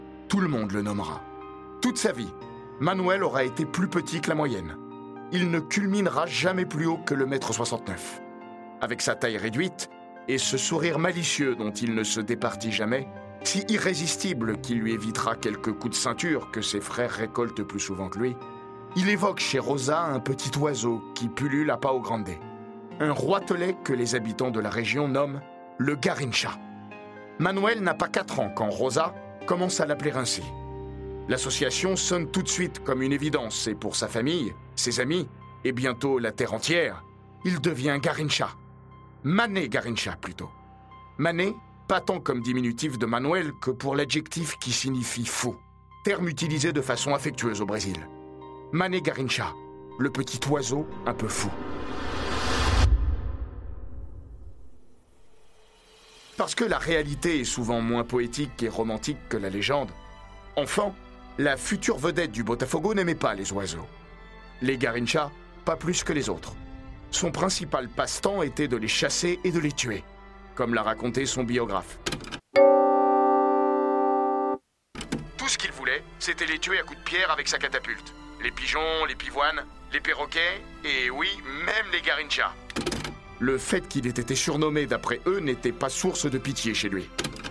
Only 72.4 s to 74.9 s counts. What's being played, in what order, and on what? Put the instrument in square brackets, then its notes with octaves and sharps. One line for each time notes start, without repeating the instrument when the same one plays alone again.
[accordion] C4 D4 G4 [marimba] C#5